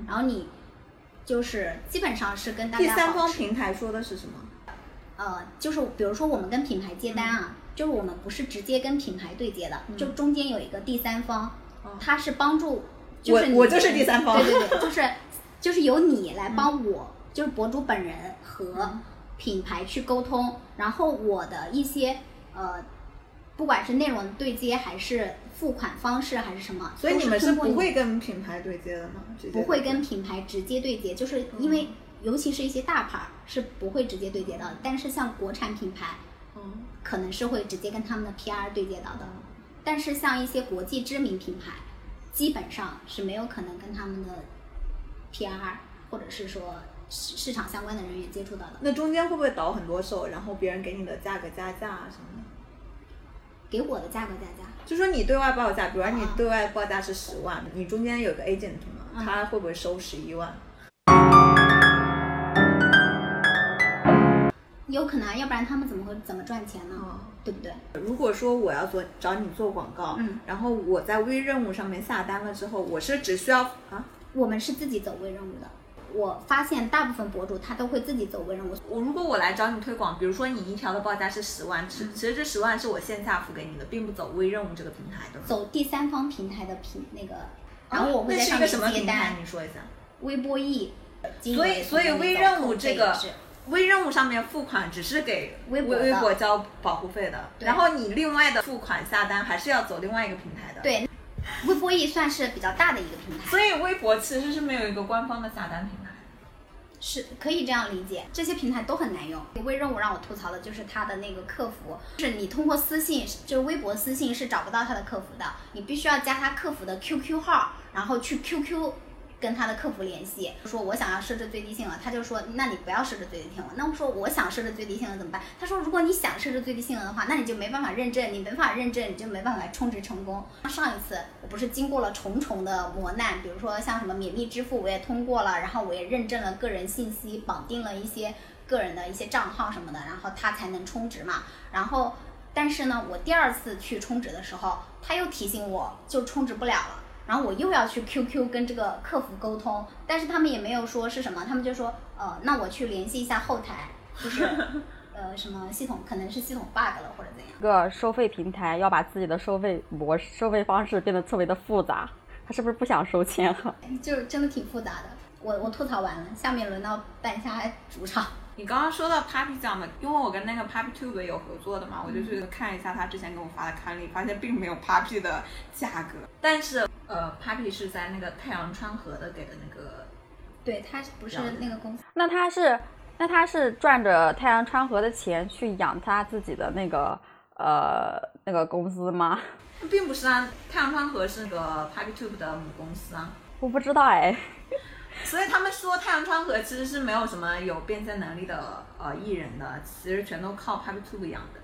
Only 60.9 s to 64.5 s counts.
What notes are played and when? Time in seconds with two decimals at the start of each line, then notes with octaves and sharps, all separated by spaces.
61.07 D#2 C#3 F#3 C#6
61.32 D6
61.57 G#6
61.69 A6
61.82 G#6
62.56 F#2 D#3 G3 A6
62.81 F#6
62.93 G6
63.44 G#6
63.55 A6
63.80 B6
64.04 D2 C#3 F3 G#3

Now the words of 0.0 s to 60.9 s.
然后你就是基本上是跟大家第三方平台说的是什么？呃，就是比如说我们跟品牌接单啊，就是我们不是直接跟品牌对接的，就中间有一个第三方，哦。它是帮助，就是你我我就是第三方对对对，就是就是由你来帮我，就是博主本人和嗯。品牌去沟通，然后我的一些呃。不管是内容对接还是付款方式还是什么，所以你们是不会跟品牌对接的吗？不会跟品牌直接对接，就是因为尤其是一些大牌儿是不会直接对接到的，但是像国产品牌，嗯可能是会直接跟他们的 PR 对接到的。但是像一些国际知名品牌，基本上是没有可能跟他们的 PR 或者是说市市场相关的人员接触到的。那中间会不会倒很多手，然后别人给你的价格加价啊什么的？给我的价格加价，就说你对外报价，比如说你啊对外报价是十万，你中间有个 agent 嘛，嗯他会不会收十一万？